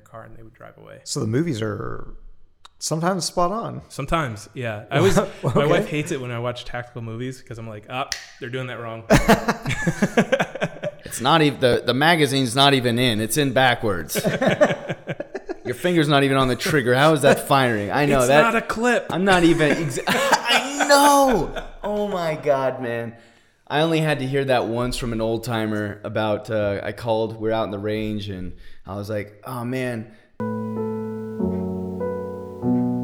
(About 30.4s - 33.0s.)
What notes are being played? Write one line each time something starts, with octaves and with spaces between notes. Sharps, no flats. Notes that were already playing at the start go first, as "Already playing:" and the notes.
Already playing: A2 A3 B4
A4
F#2 F#3 A3
B4
B2 F#3 B3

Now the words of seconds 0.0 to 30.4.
car and they would drive away. So the movies are sometimes spot on. Sometimes, yeah. I was my wife hates it when I watch tactical movies because I'm like, ah, they're doing that wrong. It's not even the the magazine's not even in. It's in backwards. Your finger's not even on the trigger. How is that firing? I know it's that. not a clip. I'm not even. Exa- I know. Oh my god, man. I only had to hear that once from an old timer about. Uh, I called. We're out in the range, and I was like, "Oh man,